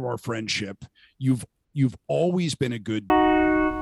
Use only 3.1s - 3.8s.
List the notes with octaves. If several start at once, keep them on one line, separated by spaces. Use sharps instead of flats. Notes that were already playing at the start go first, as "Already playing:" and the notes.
Already playing: D#4 F#4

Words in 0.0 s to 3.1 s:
our friendship, you've you've always been a good